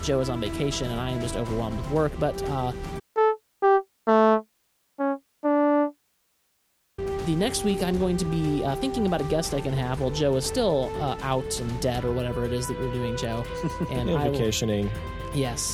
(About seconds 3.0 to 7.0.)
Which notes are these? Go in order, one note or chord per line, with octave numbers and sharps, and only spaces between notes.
A4
G4
A3
C#4
D4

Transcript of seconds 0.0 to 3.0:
Joe is on vacation, and I am just overwhelmed with work. But uh,